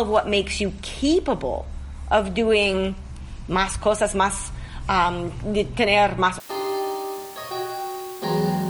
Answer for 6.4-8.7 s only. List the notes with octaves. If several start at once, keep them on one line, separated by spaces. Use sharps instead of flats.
D4 D#4 G4 D5 C6
C#5 D#5
F#4 G5
E2 F#3 G#3 G5 A#5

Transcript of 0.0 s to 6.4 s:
of what makes you capable of doing más cosas, más, um, de tener más